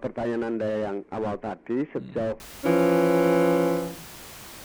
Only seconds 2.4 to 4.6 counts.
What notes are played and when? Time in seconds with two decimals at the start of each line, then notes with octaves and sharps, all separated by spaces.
2.64 E3 F3 C#4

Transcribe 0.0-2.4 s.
pertanyaan anda yang awal tadi sejauh